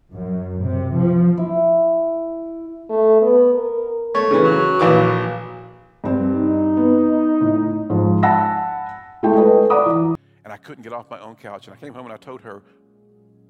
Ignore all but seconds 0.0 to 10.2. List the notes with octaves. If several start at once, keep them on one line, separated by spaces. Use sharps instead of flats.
F#2
C3
F3
E4
A3
B3
A#4
A3 C#5
C#3 E3
F#3
A#1 E3 D6
G2 C4
D#4
B3
A2
G#2 F3
F#5 G#5 A5 B5 E6 A#6
G#3 A3 E4 A4 G5
A4 B4 D#5 G#5
D5 F#5 A#5 B5 D6 D#6
E3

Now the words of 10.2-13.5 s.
and I couldn't get off my own couch. And I came home and I told her,